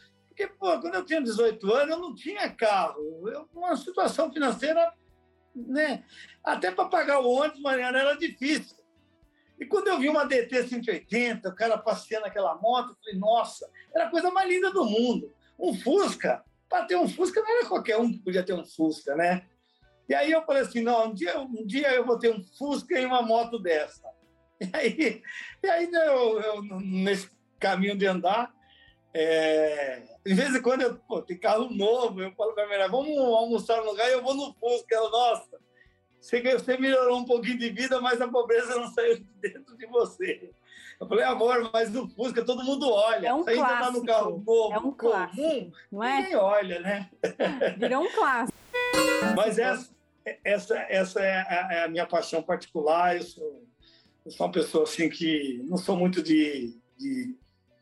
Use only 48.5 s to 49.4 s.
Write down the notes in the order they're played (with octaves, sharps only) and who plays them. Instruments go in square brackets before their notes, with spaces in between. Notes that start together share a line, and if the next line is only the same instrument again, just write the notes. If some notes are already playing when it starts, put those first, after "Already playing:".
[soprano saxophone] B4
[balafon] D#4 C6 C#6 [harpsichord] G#4 C#5 [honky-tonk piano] C5 F6
[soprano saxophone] B4
[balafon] G3 A3 [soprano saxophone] A4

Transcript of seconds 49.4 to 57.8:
Mas essa, essa, essa é, a, é a minha paixão particular. Eu sou, eu sou uma pessoa assim que não sou muito de, de